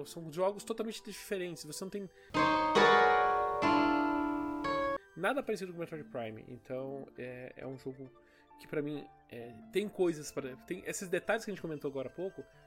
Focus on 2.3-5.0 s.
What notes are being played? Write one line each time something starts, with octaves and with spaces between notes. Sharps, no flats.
D#4 C5 C#5
F#4 G#4 A#4 B4 C#5 D5
D4 E4 F4
C#5